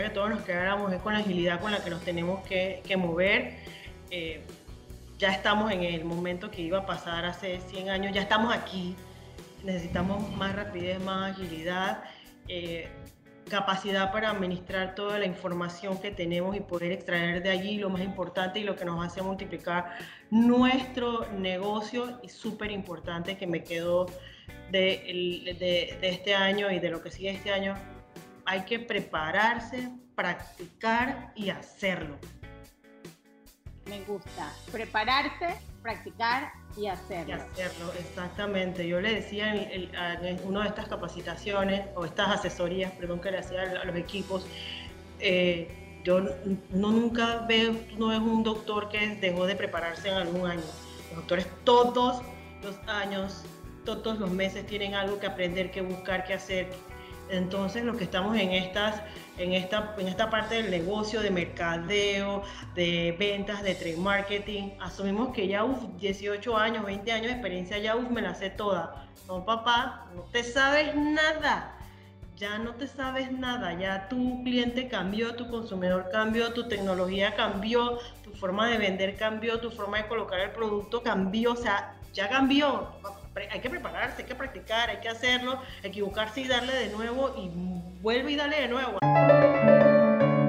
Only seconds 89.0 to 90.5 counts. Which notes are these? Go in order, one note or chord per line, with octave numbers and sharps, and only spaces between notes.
D3 G#5
E5
C#4
D5
D3 C#5
E5
A3
D5
C#4 D5
A3
D3 C#5